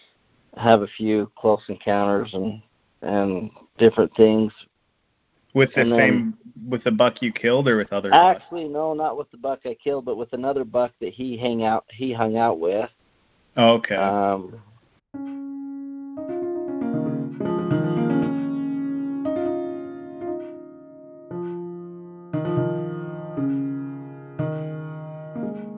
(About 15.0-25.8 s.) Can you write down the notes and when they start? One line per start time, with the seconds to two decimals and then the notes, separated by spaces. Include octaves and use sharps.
15.14 C#4
16.17 D#4
16.29 F4
16.42 F4
16.55 D#4
16.68 C#4
16.81 A#3
16.93 D#3
17.06 C#3
17.40 G#3
17.45 F3
17.58 F3
17.71 D#3
17.84 F3
17.97 A#3
18.10 C#4
18.22 C#4
19.25 D#4
19.36 F4
19.45 D#4
20.21 F4
20.27 D#4
21.31 F3
22.33 D#3
22.45 F3
22.57 D#3
23.37 C#3
24.39 D#3
25.35 A#3
25.43 G#3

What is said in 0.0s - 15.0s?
I have a few close encounters and and different things. With the then- same with the buck you killed or with other bucks? Actually, no, not with the buck I killed, but with another buck that he hang out he hung out with. Oh, okay. Um,